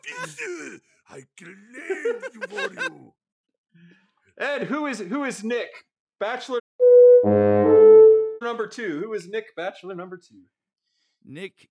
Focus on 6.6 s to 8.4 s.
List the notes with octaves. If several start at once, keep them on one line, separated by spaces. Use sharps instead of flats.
B4
G#2
A4